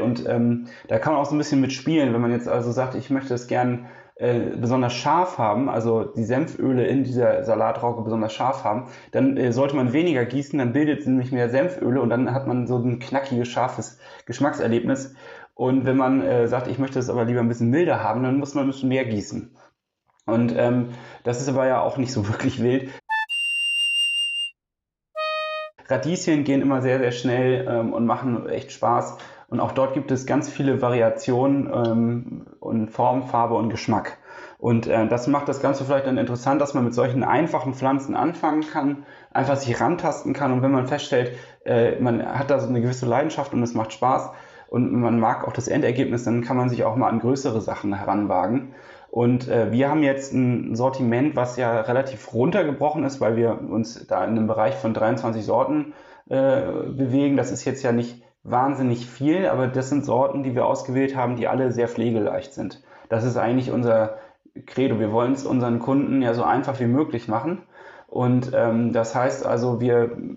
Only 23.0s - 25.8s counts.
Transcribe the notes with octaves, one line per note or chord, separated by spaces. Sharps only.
A5
F7
D#5